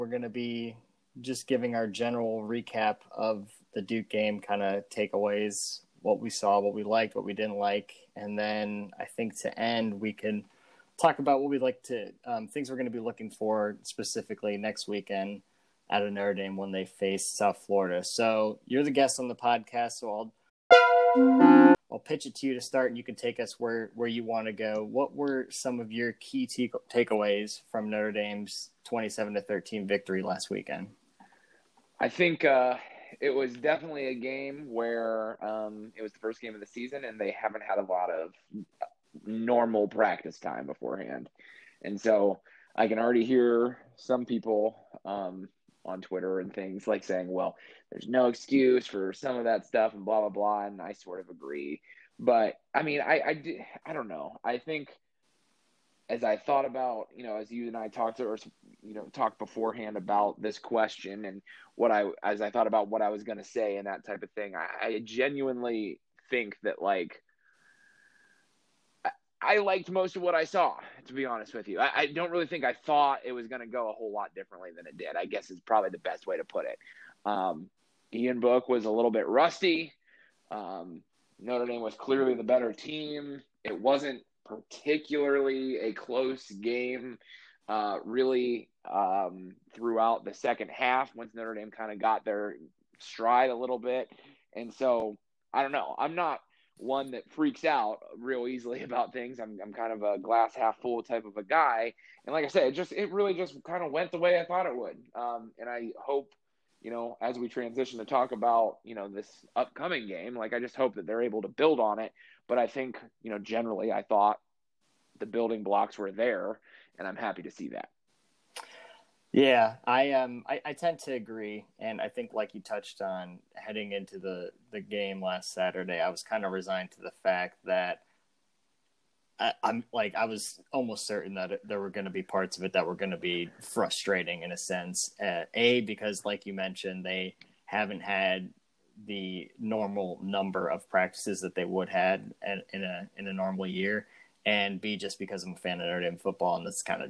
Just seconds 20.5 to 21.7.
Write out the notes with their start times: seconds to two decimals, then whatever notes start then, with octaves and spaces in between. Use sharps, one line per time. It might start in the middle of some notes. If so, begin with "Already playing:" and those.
20.71 B4 F5
21.15 C4
21.39 F3 C#4 D4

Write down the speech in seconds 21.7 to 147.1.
I'll pitch it to you to start, and you can take us where where you want to go. What were some of your key t- takeaways from Notre Dame's 27 to 13 victory last weekend? I think uh, it was definitely a game where um, it was the first game of the season, and they haven't had a lot of normal practice time beforehand, and so I can already hear some people um, on Twitter and things like saying, well, there's no excuse for some of that stuff and blah blah blah, and I sort of agree. But I mean, I I, I don't know. I think as I thought about, you know, as you and I talked or you know talked beforehand about this question and what I as I thought about what I was going to say and that type of thing, I, I genuinely think that like I liked most of what I saw, to be honest with you. I, I don't really think I thought it was going to go a whole lot differently than it did. I guess is probably the best way to put it. Um, Ian Book was a little bit rusty. Um, Notre Dame was clearly the better team. It wasn't particularly a close game, uh, really, um, throughout the second half once Notre Dame kind of got their stride a little bit. And so I don't know. I'm not one that freaks out real easily about things. I'm I'm kind of a glass half full type of a guy, and like I said, it just it really just kind of went the way I thought it would. Um, and I hope, you know, as we transition to talk about you know this upcoming game, like I just hope that they're able to build on it. But I think you know generally, I thought the building blocks were there, and I'm happy to see that. Yeah, I um I, I tend to agree, and I think like you touched on heading into the the game last Saturday, I was kind of resigned to the fact that I, am like I was almost certain that there were going to be parts of it that were going to be frustrating in a sense. Uh, a because like you mentioned, they haven't had the normal number of practices that they would had in a in a normal year, and B just because I'm a fan of Notre Dame football and that's kind of